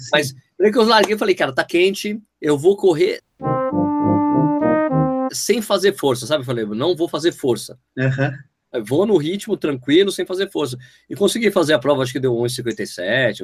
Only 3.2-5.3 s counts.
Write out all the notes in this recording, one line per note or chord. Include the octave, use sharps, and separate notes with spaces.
D2 C3 D#3 C4
G1 G2 F3 D4
G#1 G#2 F3
C2 C3 D#3
C2 A#2 F3 D#4
D#2 D#3 C4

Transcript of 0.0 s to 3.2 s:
Mas, na que eu larguei, eu falei, cara, tá quente, eu vou correr